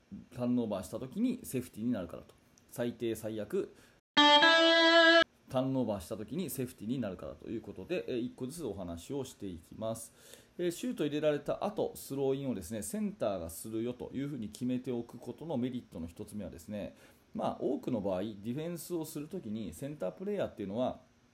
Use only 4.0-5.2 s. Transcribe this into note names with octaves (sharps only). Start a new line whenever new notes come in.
D4
E4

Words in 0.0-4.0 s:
ターンオーバーした時にセーフティーになるからと。最低最悪